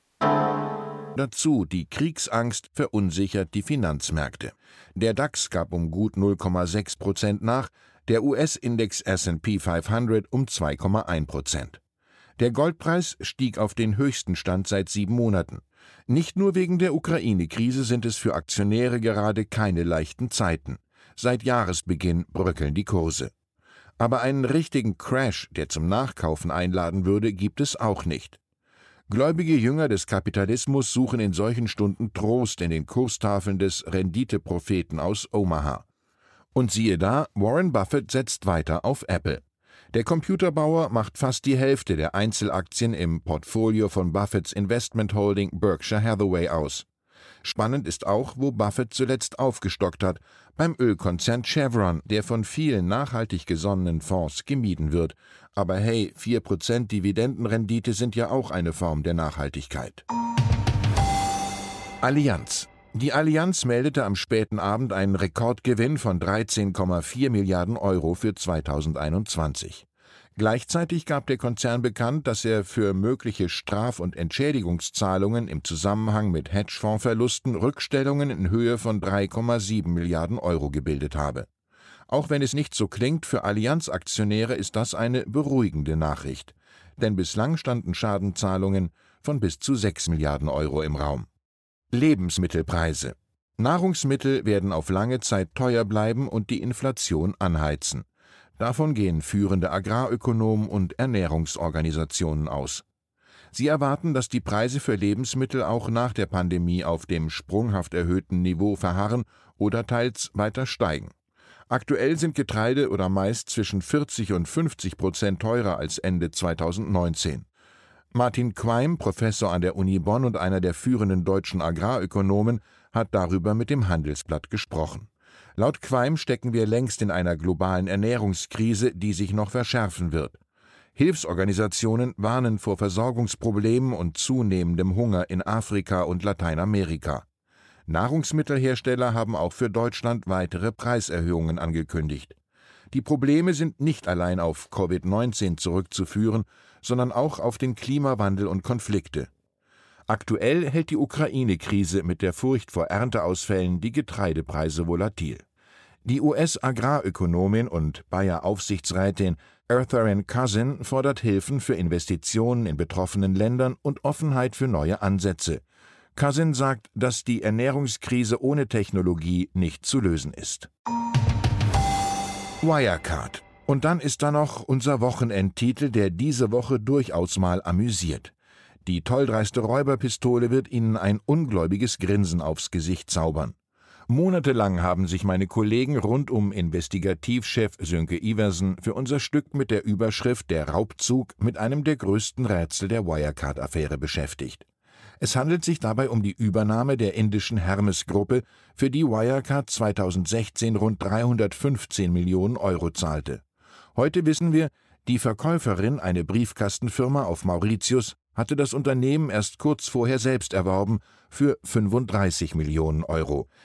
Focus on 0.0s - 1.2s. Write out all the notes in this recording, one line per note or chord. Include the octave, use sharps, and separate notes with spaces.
D3 G#3 A3 B3 C4 E4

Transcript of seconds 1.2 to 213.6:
dazu. Die Kriegsangst verunsichert die Finanzmärkte. Der DAX gab um gut 0,6 Prozent nach, der US-Index S&P 500 um 2,1 Prozent. Der Goldpreis stieg auf den höchsten Stand seit sieben Monaten. Nicht nur wegen der Ukraine-Krise sind es für Aktionäre gerade keine leichten Zeiten. Seit Jahresbeginn bröckeln die Kurse. Aber einen richtigen Crash, der zum Nachkaufen einladen würde, gibt es auch nicht. Gläubige Jünger des Kapitalismus suchen in solchen Stunden Trost in den Kurstafeln des Renditepropheten aus Omaha. Und siehe da, Warren Buffett setzt weiter auf Apple. Der Computerbauer macht fast die Hälfte der Einzelaktien im Portfolio von Buffetts Investment Holding Berkshire Hathaway aus. Spannend ist auch, wo Buffett zuletzt aufgestockt hat, beim Ölkonzern Chevron, der von vielen nachhaltig gesonnenen Fonds gemieden wird. Aber hey, 4% Dividendenrendite sind ja auch eine Form der Nachhaltigkeit. Allianz die Allianz meldete am späten Abend einen Rekordgewinn von 13,4 Milliarden Euro für 2021. Gleichzeitig gab der Konzern bekannt, dass er für mögliche Straf- und Entschädigungszahlungen im Zusammenhang mit Hedgefondsverlusten Rückstellungen in Höhe von 3,7 Milliarden Euro gebildet habe. Auch wenn es nicht so klingt, für Allianz-Aktionäre ist das eine beruhigende Nachricht. Denn bislang standen Schadenzahlungen von bis zu 6 Milliarden Euro im Raum. Lebensmittelpreise. Nahrungsmittel werden auf lange Zeit teuer bleiben und die Inflation anheizen. Davon gehen führende Agrarökonomen und Ernährungsorganisationen aus. Sie erwarten, dass die Preise für Lebensmittel auch nach der Pandemie auf dem sprunghaft erhöhten Niveau verharren oder teils weiter steigen. Aktuell sind Getreide oder Mais zwischen 40 und 50 Prozent teurer als Ende 2019. Martin Queim, Professor an der Uni Bonn und einer der führenden deutschen Agrarökonomen, hat darüber mit dem Handelsblatt gesprochen. Laut Queim stecken wir längst in einer globalen Ernährungskrise, die sich noch verschärfen wird. Hilfsorganisationen warnen vor Versorgungsproblemen und zunehmendem Hunger in Afrika und Lateinamerika. Nahrungsmittelhersteller haben auch für Deutschland weitere Preiserhöhungen angekündigt. Die Probleme sind nicht allein auf Covid-19 zurückzuführen, sondern auch auf den Klimawandel und Konflikte. Aktuell hält die Ukraine-Krise mit der Furcht vor Ernteausfällen die Getreidepreise volatil. Die US-Agrarökonomin und Bayer-Aufsichtsrätin Eartharin Cousin fordert Hilfen für Investitionen in betroffenen Ländern und Offenheit für neue Ansätze. Cousin sagt, dass die Ernährungskrise ohne Technologie nicht zu lösen ist. Wirecard. Und dann ist da noch unser Wochenendtitel, der diese Woche durchaus mal amüsiert. Die tolldreiste Räuberpistole wird Ihnen ein ungläubiges Grinsen aufs Gesicht zaubern. Monatelang haben sich meine Kollegen rund um Investigativchef Sönke Iversen für unser Stück mit der Überschrift Der Raubzug mit einem der größten Rätsel der Wirecard-Affäre beschäftigt. Es handelt sich dabei um die Übernahme der indischen Hermes-Gruppe, für die Wirecard 2016 rund 315 Millionen Euro zahlte. Heute wissen wir, die Verkäuferin, eine Briefkastenfirma auf Mauritius, hatte das Unternehmen erst kurz vorher selbst erworben für 35 Millionen Euro.